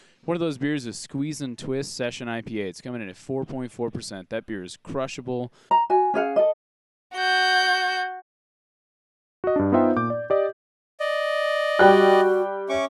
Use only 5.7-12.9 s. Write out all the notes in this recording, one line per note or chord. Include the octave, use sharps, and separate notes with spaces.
A#5
F#4 G#5
C#4 G#4 F5 F#5
A4 D#5
F#4 G6
F#4 D#5
G2 D4
B3 D#4 F4 C5 E5 G5
A#2 D6 G6
D5
G4 D5 D#5
D5 D#5
G3 F#4 G5 F#6
C#4 E5 C#6 D6